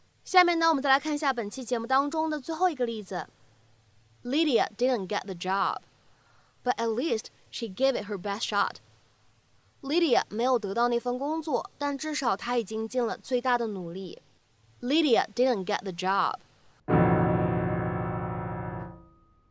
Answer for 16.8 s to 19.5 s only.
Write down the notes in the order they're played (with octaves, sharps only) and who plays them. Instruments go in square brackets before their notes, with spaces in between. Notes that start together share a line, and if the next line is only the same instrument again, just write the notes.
[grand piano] A1 F2 B2 D3